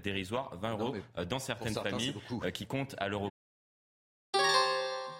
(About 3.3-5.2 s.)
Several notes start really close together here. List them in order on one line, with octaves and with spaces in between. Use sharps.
G4 C#5 A#5 A5 C5